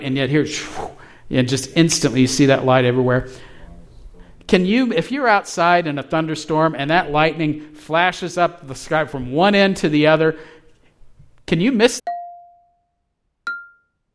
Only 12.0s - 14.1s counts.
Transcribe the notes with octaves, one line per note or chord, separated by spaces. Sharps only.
F5
F6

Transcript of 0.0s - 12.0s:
and yet here and just instantly you see that light everywhere. Can you, if you're outside in a thunderstorm and that lightning flashes up the sky from one end to the other, can you miss